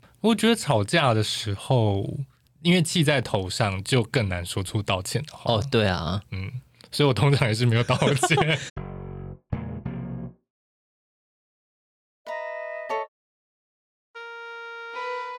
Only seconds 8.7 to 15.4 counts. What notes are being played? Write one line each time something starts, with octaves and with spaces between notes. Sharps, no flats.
F#1
E2 A#2 C#3 G#3
B1 C3 F3 A#3
B4 D#5 E5 A#5
A4 C#5 A5
A#4
B4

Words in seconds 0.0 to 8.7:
我觉得吵架的时候，因为气在头上，就更难说出道歉的话。哦，对啊，嗯，所以我通常也是没有道歉。